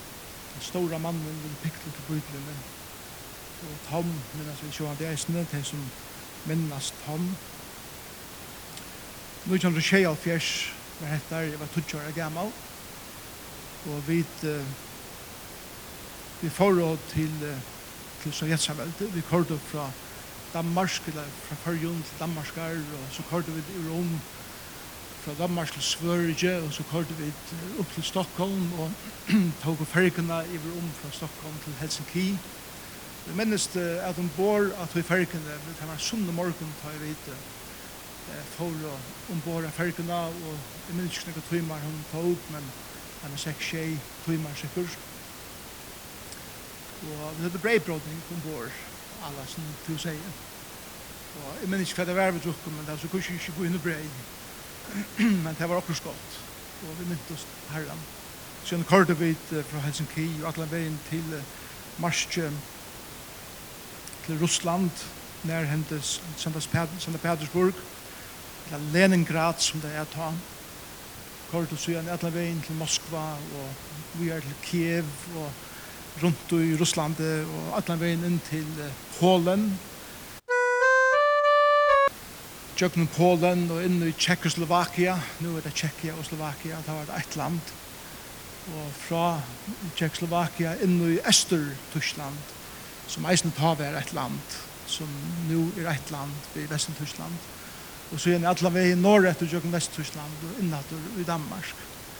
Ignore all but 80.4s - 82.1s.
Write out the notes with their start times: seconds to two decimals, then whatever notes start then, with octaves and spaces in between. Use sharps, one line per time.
80.50 B4
80.81 C5
81.12 D5
81.43 D5
81.88 C#5